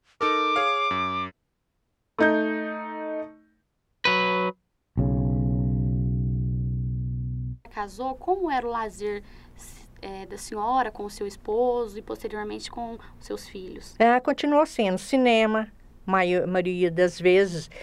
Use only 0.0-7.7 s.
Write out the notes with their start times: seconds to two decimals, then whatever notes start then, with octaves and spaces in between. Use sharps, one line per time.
0.21 D#4 A4 A#4 D6
0.56 G#4 C#5 F5
0.91 F#2
2.18 A3 D#4 G6
4.05 F#3 B4
4.97 B1 C#3